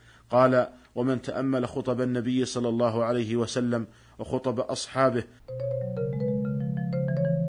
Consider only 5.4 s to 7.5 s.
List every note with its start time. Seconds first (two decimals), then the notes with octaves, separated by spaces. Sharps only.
5.48 B2 C5
5.60 B2 C#5
5.71 C5
5.81 F#3
5.97 C#3 A#4
6.13 G#3
6.20 B4
6.28 G#3
6.45 C#3
6.60 F3
6.77 F3
6.93 C#3 C5
7.08 E3
7.17 C#5
7.25 E3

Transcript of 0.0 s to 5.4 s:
قال ومن تأمل خطب النبي صلى الله عليه وسلم وخطب أصحابه